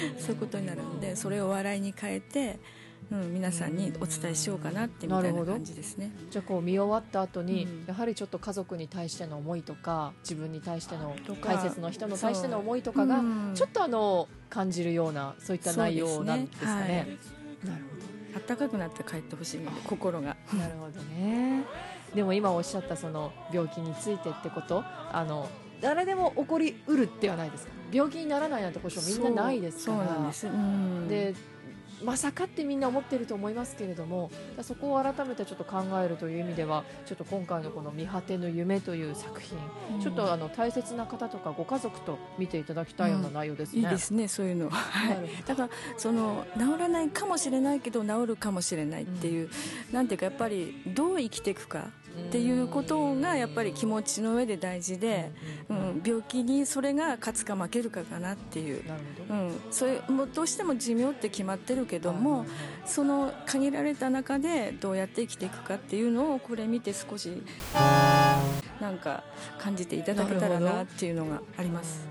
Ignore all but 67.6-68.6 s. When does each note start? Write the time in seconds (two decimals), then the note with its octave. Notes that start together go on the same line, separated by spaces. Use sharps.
67.75 C#3 E3 D4 G#5